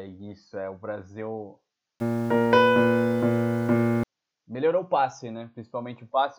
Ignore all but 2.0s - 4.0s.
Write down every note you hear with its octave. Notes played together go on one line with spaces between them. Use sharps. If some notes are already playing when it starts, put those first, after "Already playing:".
Already playing: A#2
A#2 A#4
B4
A#2
A#2
A#2